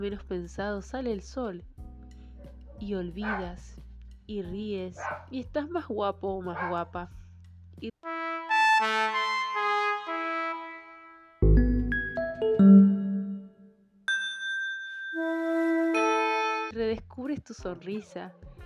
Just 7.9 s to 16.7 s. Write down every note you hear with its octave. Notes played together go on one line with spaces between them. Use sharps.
E4
A5
A3
C6
G#4
E4
G#1
B3
G#6
E5
A4
G3
G6
E4
A4 D#7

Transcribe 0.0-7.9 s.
menos pensado sale el sol y olvidas y ríes y estás más guapo o más guapa y